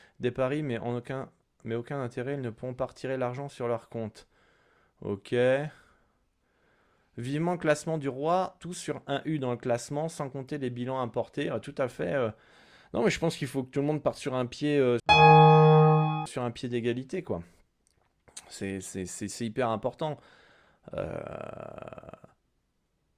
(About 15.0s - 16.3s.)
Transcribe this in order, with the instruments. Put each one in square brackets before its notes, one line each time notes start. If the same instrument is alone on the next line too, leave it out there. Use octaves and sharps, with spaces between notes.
[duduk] D#3 [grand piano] G#5